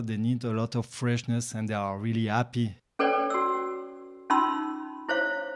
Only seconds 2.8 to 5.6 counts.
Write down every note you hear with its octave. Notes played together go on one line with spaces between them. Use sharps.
C#4 A4 B4 C#5 D5 G5
F#4 E6
C#4 D#4 F4 B5 C6 E6
E4 C5 C#5 F5